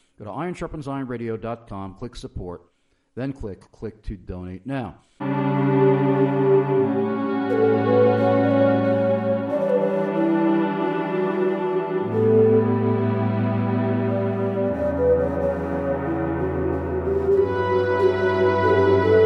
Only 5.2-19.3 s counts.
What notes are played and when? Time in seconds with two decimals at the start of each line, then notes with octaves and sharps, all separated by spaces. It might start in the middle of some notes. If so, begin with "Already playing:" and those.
Already playing: C#3 G3 D4
5.56 G4
6.87 A2 G3 C#4 F#4
7.50 B4
7.53 A4
7.85 B4
8.18 C#5
8.44 D5
8.51 C#5
8.85 C#5
9.51 E3 G3 D4 D5
9.60 C#5
9.70 B4
9.80 C#5
10.16 E4
10.82 F#4
12.12 A2 G3 B3 E4 A4
14.09 D5
14.75 E2 C#3 F#3 D5
14.97 B4
15.20 C#5
15.41 C#5
16.07 E4
16.40 F#4
16.72 F#4
17.05 G4
17.31 G4
17.38 G2 F#3 C#4 E4 F#4 B4
17.99 G4
18.03 F#4
18.63 A4
18.69 G4
19.02 A4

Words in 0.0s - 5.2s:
Go to ironsharpensironradio.com, click support, then click click to donate now.